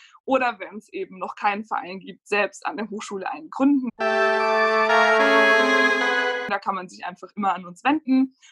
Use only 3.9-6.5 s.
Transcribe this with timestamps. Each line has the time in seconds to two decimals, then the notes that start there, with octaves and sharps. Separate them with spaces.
4.01 A3 G4 E5 A5
4.40 D6
4.89 A#4 F5 G#5 A#5
5.19 C#4 G#4
5.59 C4
6.01 B4 F#5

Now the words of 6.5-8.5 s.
Da kann man sich einfach immer an uns wenden.